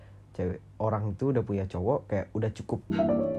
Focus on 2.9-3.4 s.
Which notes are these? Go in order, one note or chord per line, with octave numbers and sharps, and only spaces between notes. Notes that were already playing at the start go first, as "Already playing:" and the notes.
Already playing: G2 E3
E5
D5
C#5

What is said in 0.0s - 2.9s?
cewek orang itu udah punya cowok kayak udah cukup.